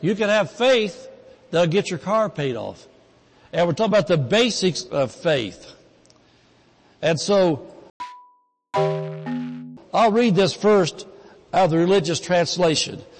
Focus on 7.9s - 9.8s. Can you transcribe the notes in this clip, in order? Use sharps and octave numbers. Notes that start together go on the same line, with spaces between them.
B5
D#3 G4 D#5 G5 B5
B3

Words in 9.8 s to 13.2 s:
I'll read this first out of the religious translation.